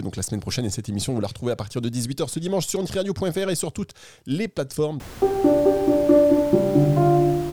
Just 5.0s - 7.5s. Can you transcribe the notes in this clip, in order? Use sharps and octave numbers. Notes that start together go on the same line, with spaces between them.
G4
D4
G4
D4
D4
D4
G3
D3
F4
F4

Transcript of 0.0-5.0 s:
donc la semaine prochaine et cette émission vous la retrouvez à partir de 18h ce dimanche sur nutriradio.fr et sur toutes les plateformes